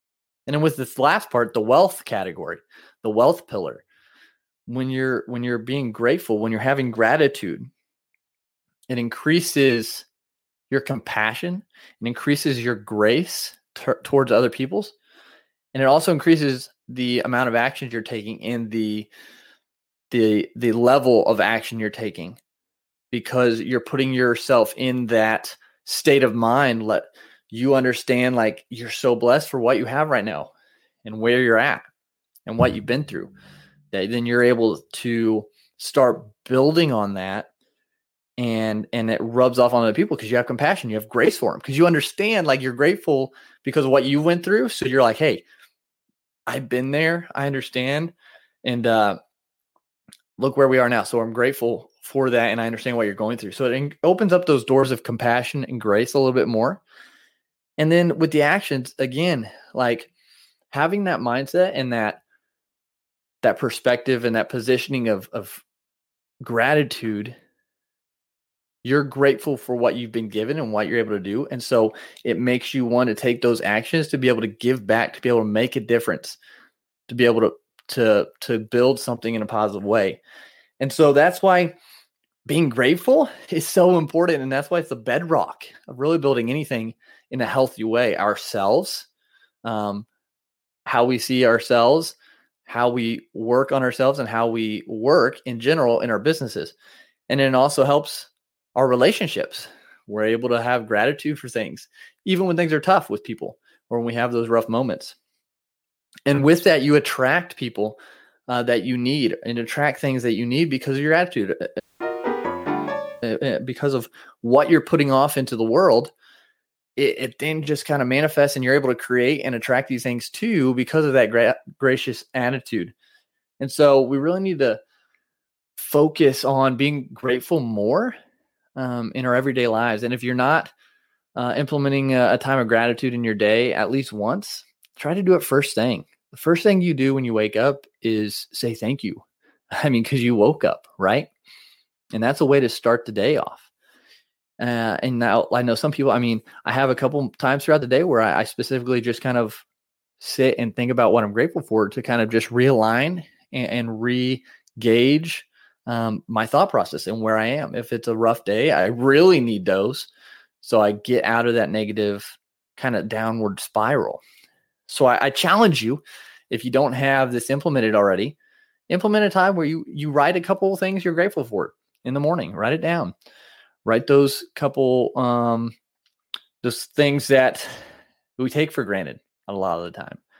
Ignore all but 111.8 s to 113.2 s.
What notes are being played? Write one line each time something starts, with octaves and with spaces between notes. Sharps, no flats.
F4 F#4 A#4 D#5
B3 G4 G#4 A#4 B4
F2 F3 C#5 B5
D3 G3 A3 F4 F#5 B5
C#5 D5 A5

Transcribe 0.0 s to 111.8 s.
And then with this last part, the wealth category, the wealth pillar, when you're when you're being grateful, when you're having gratitude, it increases your compassion, it increases your grace t- towards other people's, and it also increases the amount of actions you're taking in the the the level of action you're taking because you're putting yourself in that state of mind. Let you understand like you're so blessed for what you have right now and where you're at and what you've been through that then you're able to start building on that and and it rubs off on other people because you have compassion you have grace for them because you understand like you're grateful because of what you went through. So you're like hey i've been there i understand and uh look where we are now. So i'm grateful for that and i understand what you're going through. So it opens up those doors of compassion and grace a little bit more and then with the actions, again, like having that mindset and that that perspective and that positioning of of gratitude You're grateful for what you've been given and what you're able to do. And so it makes you want to take those actions to be able to give back, to be able to make a difference, to be able to to to build something in a positive way. And so that's why being grateful is so important. And that's why it's the bedrock of really building anything in a healthy way. Ourselves, um, how we see ourselves, how we work on ourselves, and how we work in general in our businesses. And it also helps our relationships. We're able to have gratitude for things, even when things are tough with people or when we have those rough moments. And with that, you attract people uh, that you need and attract things that you need because of your attitude, uh,